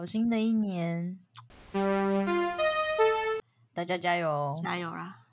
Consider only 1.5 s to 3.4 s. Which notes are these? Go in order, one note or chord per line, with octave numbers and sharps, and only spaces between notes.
G3
F4
D#5
A4